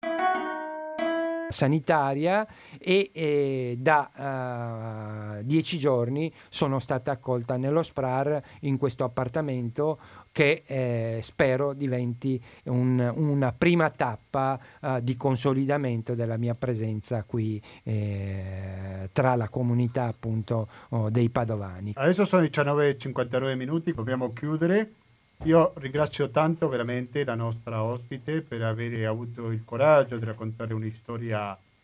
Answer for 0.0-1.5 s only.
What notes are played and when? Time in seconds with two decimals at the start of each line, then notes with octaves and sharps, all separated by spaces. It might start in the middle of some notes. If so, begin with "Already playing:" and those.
0.03 E4
0.19 F#4
0.34 D#4
0.98 E4